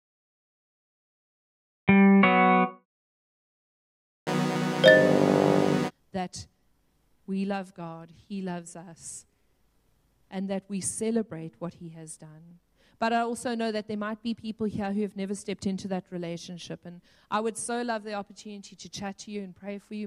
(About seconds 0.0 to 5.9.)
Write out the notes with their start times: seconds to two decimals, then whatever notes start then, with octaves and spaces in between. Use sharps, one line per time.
1.89 G3
2.23 F#3 B3 C#5
4.27 D#3 F#3 B3
4.84 G1 C5 D#5 A6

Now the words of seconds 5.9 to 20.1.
that we love God, He loves us, and that we celebrate what He has done. But I also know that there might be people here who have never stepped into that relationship. And I would so love the opportunity to chat to you and pray for you